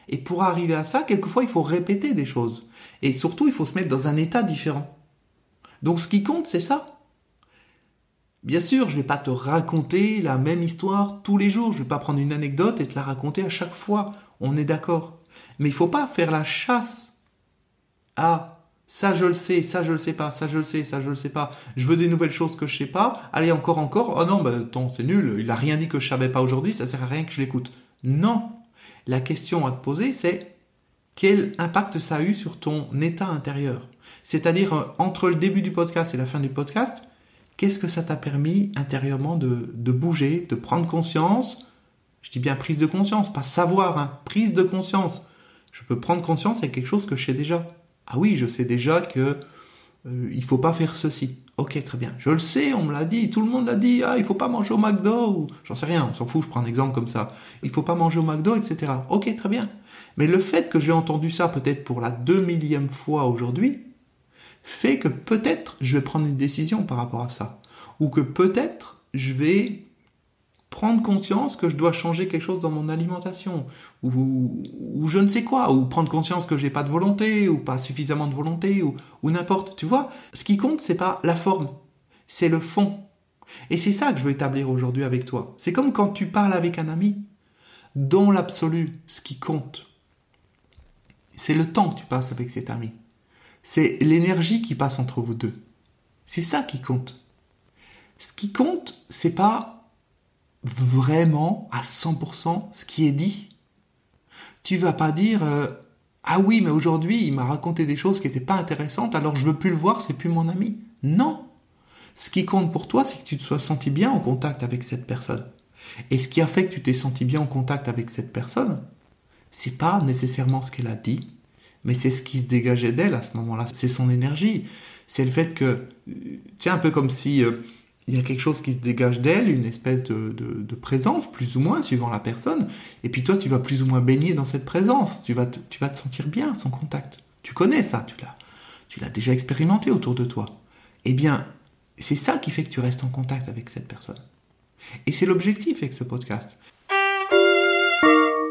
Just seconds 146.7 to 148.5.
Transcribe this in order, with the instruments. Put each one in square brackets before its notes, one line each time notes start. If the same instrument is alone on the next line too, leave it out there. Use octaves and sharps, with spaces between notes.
[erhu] G4
[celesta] F4 G4 D5 [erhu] F5
[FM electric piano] D#4 C#6 [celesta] A#4 D6 A#6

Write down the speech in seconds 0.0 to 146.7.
Et pour arriver à ça, quelquefois, il faut répéter des choses. Et surtout, il faut se mettre dans un état différent. Donc ce qui compte, c'est ça. Bien sûr, je ne vais pas te raconter la même histoire tous les jours. Je ne vais pas prendre une anecdote et te la raconter à chaque fois. On est d'accord. Mais il ne faut pas faire la chasse à ça je le sais, ça je le sais pas, ça je le sais, ça je le sais pas. Je veux des nouvelles choses que je sais pas. Allez encore encore. Oh non, bah ton c'est nul. Il a rien dit que je savais pas aujourd'hui. Ça sert à rien que je l'écoute. Non. La question à te poser c'est quel impact ça a eu sur ton état intérieur? C'est-à-dire euh, entre le début du podcast et la fin du podcast, qu'est-ce que ça t'a permis intérieurement de, de bouger, de prendre conscience? Je dis bien prise de conscience, pas savoir, hein, prise de conscience. Je peux prendre conscience avec quelque chose que je sais déjà. Ah oui, je sais déjà que euh, il faut pas faire ceci. Ok, très bien. Je le sais, on me l'a dit, tout le monde l'a dit. Ah, il faut pas manger au McDo ou j'en sais rien, on s'en fout. Je prends un exemple comme ça. Il faut pas manger au McDo, etc. Ok, très bien. Mais le fait que j'ai entendu ça peut-être pour la deux millième fois aujourd'hui fait que peut-être je vais prendre une décision par rapport à ça, ou que peut-être je vais prendre conscience que je dois changer quelque chose dans mon alimentation, ou, ou je ne sais quoi, ou prendre conscience que j'ai pas de volonté, ou pas suffisamment de volonté, ou, ou n'importe. Tu vois, ce qui compte, c'est pas la forme, c'est le fond. Et c'est ça que je veux établir aujourd'hui avec toi. C'est comme quand tu parles avec un ami. Dans l'absolu, ce qui compte, c'est le temps que tu passes avec cet ami. C'est l'énergie qui passe entre vous deux. C'est ça qui compte. Ce qui compte, c'est pas vraiment à 100% ce qui est dit. Tu vas pas dire euh, ah oui, mais aujourd'hui, il m'a raconté des choses qui n'étaient pas intéressantes, alors je veux plus le voir, c'est plus mon ami. Non. Ce qui compte pour toi, c'est que tu te sois senti bien en contact avec cette personne. Et ce qui a fait que tu t'es senti bien en contact avec cette personne, c'est pas nécessairement ce qu'elle a dit, mais c'est ce qui se dégageait d'elle à ce moment-là. C'est son énergie. C'est le fait que, c'est un peu comme si euh, il y a quelque chose qui se dégage d'elle, une espèce de, de, présence, plus ou moins, suivant la personne. Et puis toi, tu vas plus ou moins baigner dans cette présence. Tu vas te, tu vas te sentir bien son contact. Tu connais ça, tu l'as, tu l'as déjà expérimenté autour de toi. Eh bien, c'est ça qui fait que tu restes en contact avec cette personne. Et c'est l'objectif avec ce podcast.